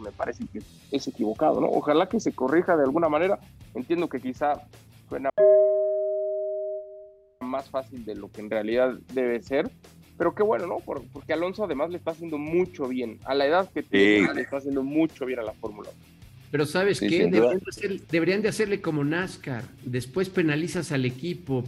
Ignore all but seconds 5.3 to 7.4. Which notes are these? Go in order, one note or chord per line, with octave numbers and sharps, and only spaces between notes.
G4 D#5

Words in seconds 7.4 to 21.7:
más fácil de lo que en realidad debe ser, pero qué bueno, ¿no? porque Alonso además le está haciendo mucho bien. A la edad que tiene, le está haciendo mucho bien a la Fórmula 1. Pero ¿sabes sí, qué? Deberían de, hacer, deberían de, hacerle como NASCAR. Después penalizas al equipo,